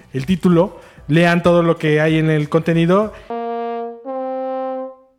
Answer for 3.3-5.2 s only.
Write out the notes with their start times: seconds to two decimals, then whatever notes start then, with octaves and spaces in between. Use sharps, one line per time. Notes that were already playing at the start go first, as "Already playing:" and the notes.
Already playing: A#3
4.06 C4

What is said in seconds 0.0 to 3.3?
el título, lean todo lo que hay en el contenido